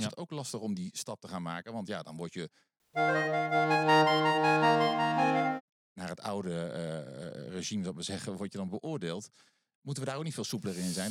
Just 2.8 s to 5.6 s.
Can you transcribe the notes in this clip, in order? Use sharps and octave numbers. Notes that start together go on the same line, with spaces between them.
D#3 F5
C5
D#5
D#3
F5
D#3 F5
G#5
D#3
A#5
D#3 C6
A#5
D#3
G#5
A#3 A#5
C6
D#3
A#5
C4 G#5
F5
C4